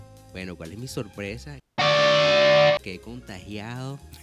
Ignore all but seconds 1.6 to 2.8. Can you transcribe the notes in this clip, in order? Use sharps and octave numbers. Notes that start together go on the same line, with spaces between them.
F#4 D5